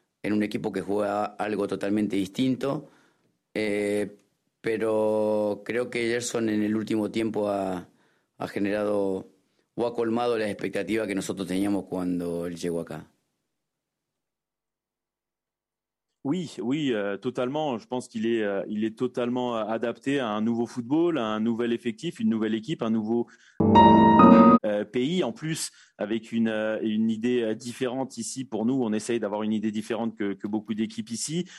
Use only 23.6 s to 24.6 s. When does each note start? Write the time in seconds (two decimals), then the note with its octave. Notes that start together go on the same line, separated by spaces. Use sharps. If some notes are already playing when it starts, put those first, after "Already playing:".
Already playing: G2 E3 A3
23.75 A#5
24.19 B2 F#3 A#3 D#6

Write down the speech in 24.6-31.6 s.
pays. En plus, avec une, une idée différente ici pour nous, on essaye d'avoir une idée différente que, que beaucoup d'équipes ici.